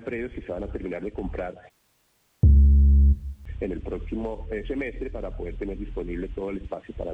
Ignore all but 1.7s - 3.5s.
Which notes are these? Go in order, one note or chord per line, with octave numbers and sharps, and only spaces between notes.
C#2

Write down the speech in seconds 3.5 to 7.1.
en el próximo eh, semestre para poder tener disponible todo el espacio para